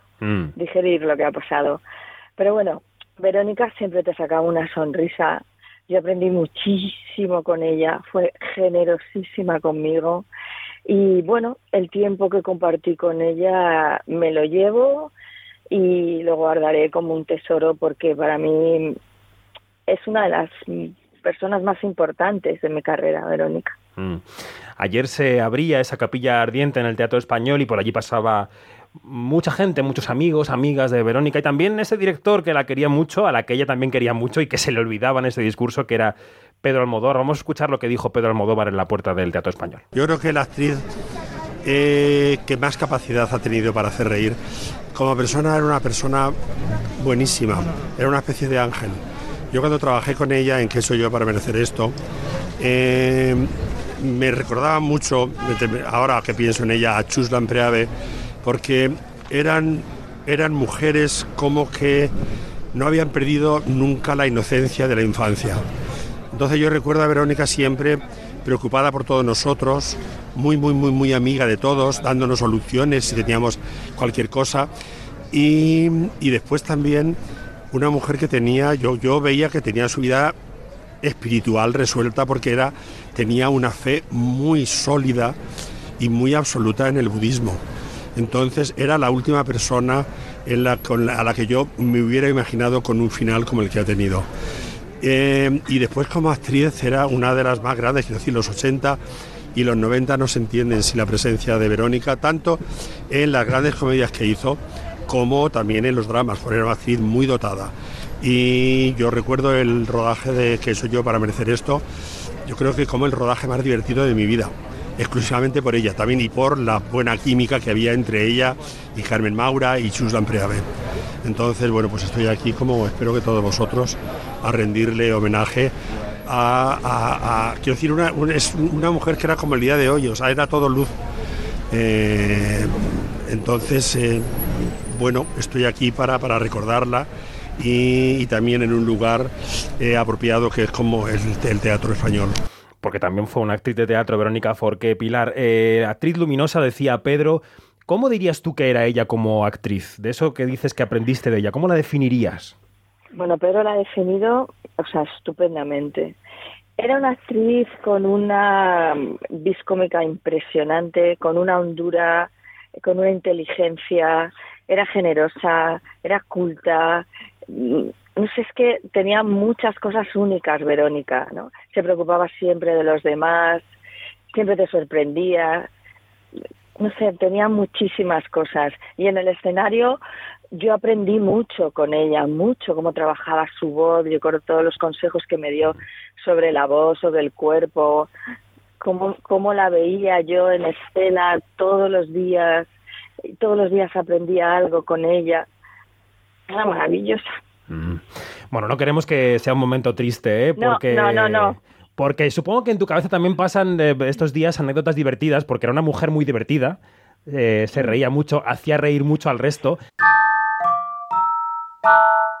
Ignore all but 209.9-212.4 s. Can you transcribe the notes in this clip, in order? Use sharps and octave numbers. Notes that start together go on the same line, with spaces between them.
A5 D6 D#6 G6 A6
F5 D6
A#5 E6
E5 A5 A#5 D6 E6 F#6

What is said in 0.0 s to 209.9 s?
Mm. digerir lo que ha pasado. Pero bueno, Verónica siempre te sacaba una sonrisa. Yo aprendí muchísimo con ella, fue generosísima conmigo. Y bueno, el tiempo que compartí con ella me lo llevo y lo guardaré como un tesoro porque para mí es una de las personas más importantes de mi carrera, Verónica. Mm. Ayer se abría esa capilla ardiente en el Teatro Español y por allí pasaba mucha gente, muchos amigos, amigas de Verónica y también ese director que la quería mucho, a la que ella también quería mucho y que se le olvidaba en ese discurso que era Pedro Almodóvar. Vamos a escuchar lo que dijo Pedro Almodóvar en la puerta del Teatro Español. Yo creo que la actriz eh, que más capacidad ha tenido para hacer reír, como persona era una persona buenísima, era una especie de ángel. Yo cuando trabajé con ella en ¿Qué soy yo para merecer esto? eh, me recordaba mucho, ahora que pienso en ella, a Chus Lampreave, porque eran, eran mujeres como que no habían perdido nunca la inocencia de la infancia. Entonces yo recuerdo a Verónica siempre preocupada por todos nosotros, muy, muy, muy, muy amiga de todos, dándonos soluciones si teníamos cualquier cosa. Y, y después también una mujer que tenía, yo, yo veía que tenía su vida espiritual resuelta porque era, tenía una fe muy sólida y muy absoluta en el budismo. Entonces era la última persona en la, con la- a la que yo me hubiera imaginado con un final como el que ha tenido. Eh, y después como actriz era una de las más grandes, quiero decir, los 80 y los 90 no se entienden sin la presencia de Verónica, tanto en las grandes comedias que hizo como también en los dramas, porque era una actriz muy dotada. Y yo recuerdo el rodaje de Que soy yo para merecer esto, yo creo que como el rodaje más divertido de mi vida, exclusivamente por ella también y por la buena química que había entre ella y Carmen Maura y Chus Lampreave. Entonces, bueno, pues estoy aquí como espero que todos vosotros a rendirle homenaje a, quiero decir, una, un- es una mujer que era como el día de hoy, o sea, era todo luz. Eh, entonces, eh, bueno, estoy aquí para, para recordarla y, y también en un lugar eh, apropiado que es como el, el Teatro Español. porque también fue una actriz de teatro, Verónica Forqué Pilar. Eh, actriz luminosa, decía Pedro. ¿Cómo dirías tú que era ella como actriz? De eso que dices que aprendiste de ella, ¿cómo la definirías? Bueno, Pedro la ha definido, o sea, estupendamente. Era una actriz con una mm, vis cómica impresionante, con una hondura, con una inteligencia, era generosa, era culta. Mm, No sé, es que tenía muchas cosas únicas, Verónica, ¿no? Se preocupaba siempre de los demás, siempre te sorprendía. No sé, tenía muchísimas cosas. Y en el escenario yo aprendí mucho con ella, mucho cómo trabajaba su voz, yo con todos los consejos que me dio sobre la voz, sobre el cuerpo, cómo, cómo la veía yo en escena todos los días, todos los días aprendía algo con ella. Era maravillosa. Mm. Bueno, no queremos que sea un momento triste, ¿eh? No, Porque... no, no, no. Porque supongo que en tu cabeza también pasan eh, estos días anécdotas divertidas, porque era una mujer muy divertida, eh, se reía mucho, hacía reír mucho al resto.